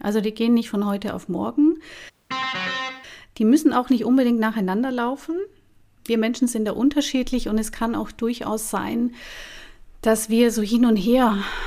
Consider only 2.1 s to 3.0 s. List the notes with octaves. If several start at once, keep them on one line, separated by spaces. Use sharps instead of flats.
C4
C4
F#3
C4